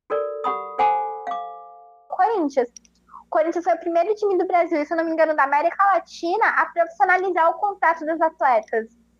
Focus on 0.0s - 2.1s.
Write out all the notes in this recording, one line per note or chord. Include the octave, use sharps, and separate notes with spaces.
F#4 A4 A#4 D5
G4 F#5 B5 D#6
A4 C5 F#5 G#5 B5 D6
F5 D6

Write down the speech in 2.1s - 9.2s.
Corinthians. O Corinthians foi o primeiro time do Brasil, se eu não me engano, da América Latina, a profissionalizar o contrato dos atletas.